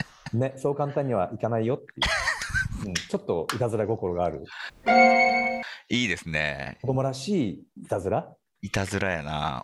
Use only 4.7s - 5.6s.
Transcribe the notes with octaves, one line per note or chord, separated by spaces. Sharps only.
A#3 A#4 C5 F5 F#5 C#7